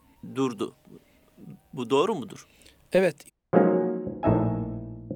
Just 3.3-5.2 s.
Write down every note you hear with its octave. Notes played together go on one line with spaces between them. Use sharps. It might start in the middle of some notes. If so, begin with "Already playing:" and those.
F3 F#3 G#3 A#3 C#4 D#4
A#1 A2 D#4 E5 G#5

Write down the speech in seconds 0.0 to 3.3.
durdu. Bu doğru mudur? Evet,